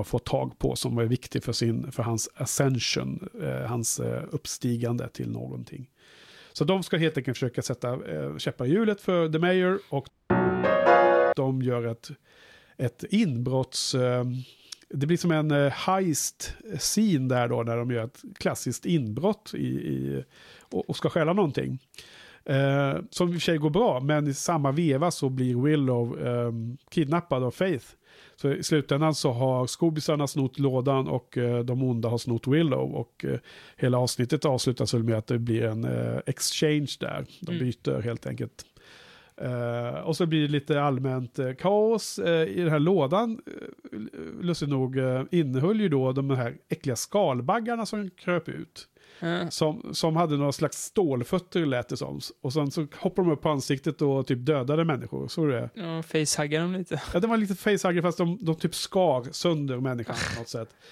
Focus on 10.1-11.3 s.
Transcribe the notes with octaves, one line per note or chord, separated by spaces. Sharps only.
B1
C5 C#5 D#5
F4 B4 C#5 D#5 F5 G#5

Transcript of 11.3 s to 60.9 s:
de gör ett, ett inbrotts... Eh, det blir som en eh, heist-scene där då, där de gör ett klassiskt inbrott i, i, och, och ska stjäla någonting. Uh, som i och för sig går bra, men i samma veva så blir Willow um, kidnappad av Faith. Så i slutändan så har skobisarna snott lådan och uh, de onda har snott Willow. Och uh, hela avsnittet avslutas väl med att det blir en exchange där. De Mm. byter helt enkelt. Uh, och så blir det lite allmänt kaos i den här lådan. Lustigt nog innehöll ju då de här äckliga skalbaggarna som kröp ut. Som, som hade några slags stålfötter lät det som. Och sen så hoppade de upp på ansiktet och typ dödade människor. Så det. Ja, facehuggar dem lite. Ja, det var lite facehugger fast de, de typ skar sönder människan på något sätt.